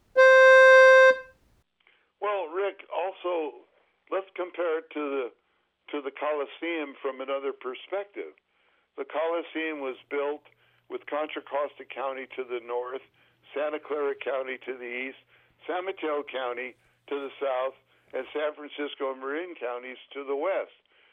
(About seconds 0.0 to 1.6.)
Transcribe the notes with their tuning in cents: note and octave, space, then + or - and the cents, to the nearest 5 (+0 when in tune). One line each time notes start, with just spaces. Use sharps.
C5 +0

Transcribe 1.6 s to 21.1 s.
Well, Rick, also let's compare it to the to the Coliseum from another perspective. The Coliseum was built with Contra Costa County to the north, Santa Clara County to the east, San Mateo County to the south, and San Francisco and Marin counties to the west.